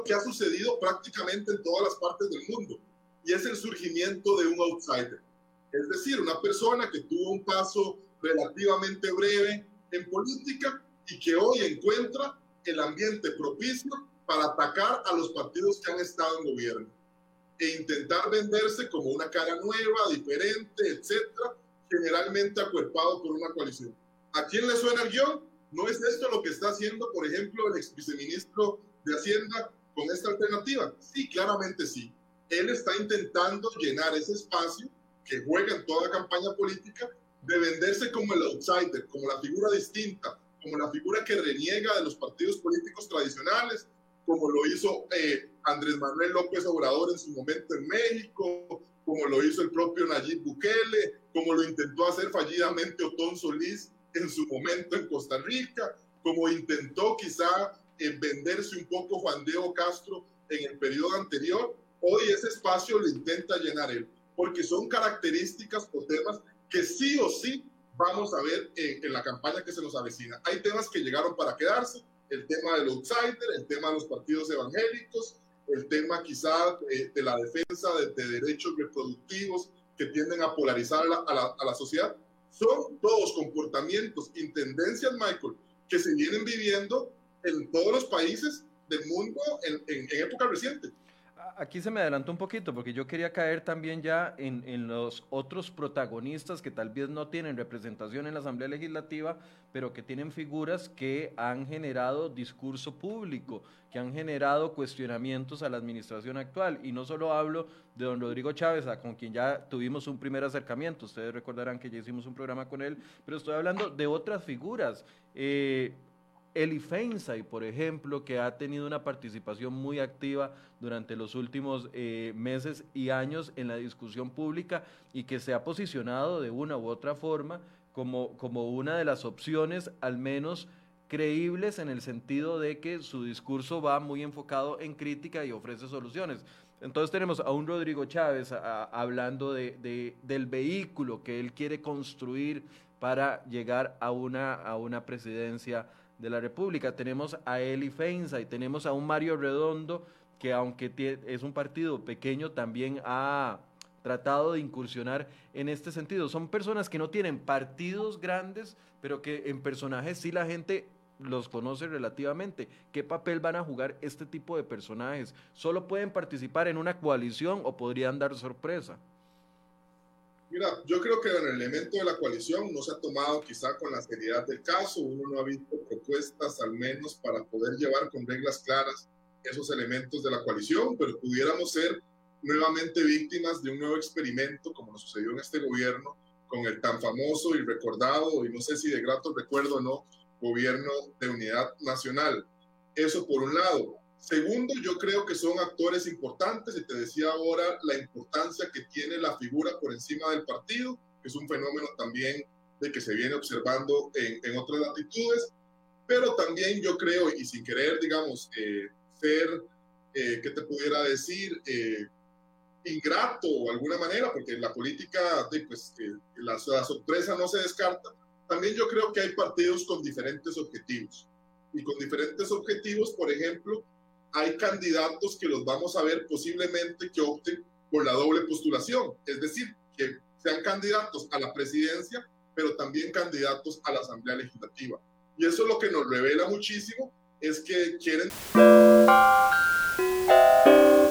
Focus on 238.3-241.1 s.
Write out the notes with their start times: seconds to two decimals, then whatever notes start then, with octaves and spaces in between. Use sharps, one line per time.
238.55 A3 F4 B4 D5
239.08 C5 G5 C6 D6 F6
239.52 F6 G6
239.99 F#4
240.28 C5 D#5 E5 F#5 G5
240.66 C#4 D#4 G4 C5 D5